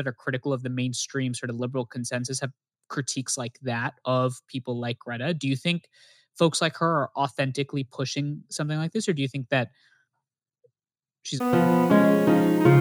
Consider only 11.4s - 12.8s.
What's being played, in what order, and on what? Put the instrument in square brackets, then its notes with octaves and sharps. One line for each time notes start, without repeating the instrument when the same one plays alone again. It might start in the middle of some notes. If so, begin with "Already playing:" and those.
Already playing: [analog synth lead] B3
[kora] F3
[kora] G#3 [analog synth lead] C#4
[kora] F3 [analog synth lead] D#4
[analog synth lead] D#4
[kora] C#3 [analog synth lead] F4